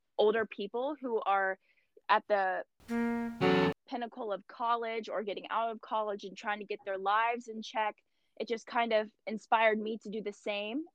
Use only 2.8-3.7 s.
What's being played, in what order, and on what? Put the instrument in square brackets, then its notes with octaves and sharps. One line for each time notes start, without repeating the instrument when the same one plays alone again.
[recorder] A#3
[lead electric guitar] E2 C#4 [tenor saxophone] F#3 [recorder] A4